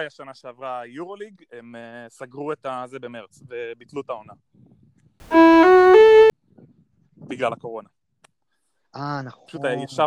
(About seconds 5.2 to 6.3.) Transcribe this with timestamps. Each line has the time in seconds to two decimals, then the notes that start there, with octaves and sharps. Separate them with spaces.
5.32 E4
5.63 F#4
5.94 A4